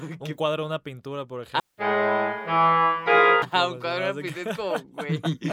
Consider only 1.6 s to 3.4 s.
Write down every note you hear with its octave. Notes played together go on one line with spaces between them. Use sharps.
A2 G#3
E3
A2 F3 G#4 A#4 F5 B5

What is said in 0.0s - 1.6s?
Un cuadro, una pintura, por ejemplo.